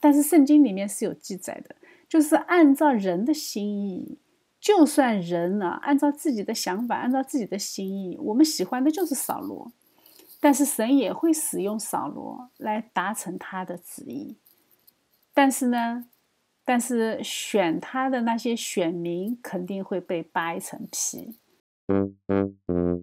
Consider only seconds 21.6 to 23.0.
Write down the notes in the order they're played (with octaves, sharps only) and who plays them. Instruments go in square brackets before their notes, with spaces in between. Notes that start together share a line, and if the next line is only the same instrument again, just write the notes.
[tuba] G2
G2
F2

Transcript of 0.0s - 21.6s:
但是圣经里面是有记载的，就是按照人的心意，就算人呢按照自己的想法，按照自己的心意，我们喜欢的就是扫罗。但是神也会使用扫罗来达成他的旨意，但是呢，但是选他的那些选民肯定会被扒一层皮，